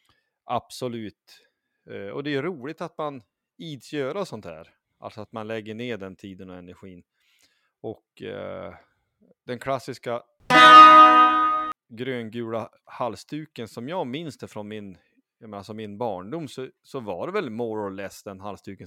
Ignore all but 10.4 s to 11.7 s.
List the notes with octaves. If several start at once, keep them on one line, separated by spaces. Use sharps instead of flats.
B3 D#4